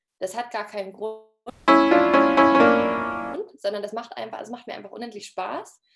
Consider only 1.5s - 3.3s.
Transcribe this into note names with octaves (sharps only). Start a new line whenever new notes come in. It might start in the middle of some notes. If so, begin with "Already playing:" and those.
C#4 E4
D4 F4
C#4 E4
C#4 E4
C#4
A#3 D4